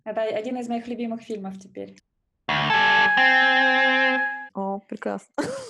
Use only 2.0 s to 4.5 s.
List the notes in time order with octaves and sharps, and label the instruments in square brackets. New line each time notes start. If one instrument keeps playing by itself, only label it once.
[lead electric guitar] D2
[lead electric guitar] G3 A4 [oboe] G#5
[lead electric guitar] C4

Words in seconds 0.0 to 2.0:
Это один из моих любимых фильмов теперь.